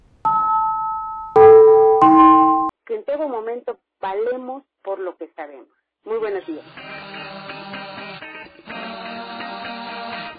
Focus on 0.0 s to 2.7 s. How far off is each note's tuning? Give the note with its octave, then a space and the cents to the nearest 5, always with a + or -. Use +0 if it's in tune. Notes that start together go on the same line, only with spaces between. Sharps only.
A5 +0 E6 -35
A4 +0 G5 -10 B5 +0
D#4 +40 G5 +0 C6 +10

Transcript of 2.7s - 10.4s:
que en todo momento valemos por lo que sabemos. Muy buenos días.